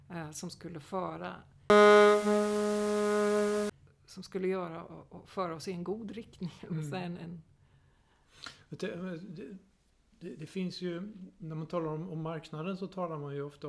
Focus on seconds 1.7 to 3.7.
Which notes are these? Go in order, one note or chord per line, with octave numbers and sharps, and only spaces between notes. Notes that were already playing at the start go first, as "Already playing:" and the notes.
Already playing: G#3
G#3